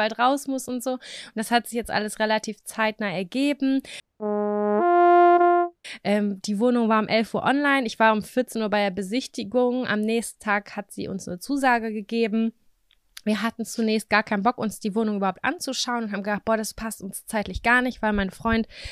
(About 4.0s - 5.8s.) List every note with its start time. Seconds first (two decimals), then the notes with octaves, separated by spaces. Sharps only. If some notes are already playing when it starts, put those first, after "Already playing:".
4.21 G#3
4.80 F4
5.39 F4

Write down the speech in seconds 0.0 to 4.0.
bald raus muss und so. Und das hat sich jetzt alles relativ zeitnah ergeben.